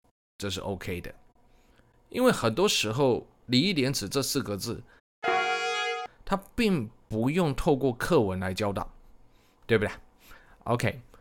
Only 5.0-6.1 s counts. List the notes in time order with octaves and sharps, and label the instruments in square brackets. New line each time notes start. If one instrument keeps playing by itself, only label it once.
[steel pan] F#4 F5 [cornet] G#4 [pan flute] A#4 [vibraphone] F#5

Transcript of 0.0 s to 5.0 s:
这是 OK 的，因为很多时候礼义廉耻这四个字，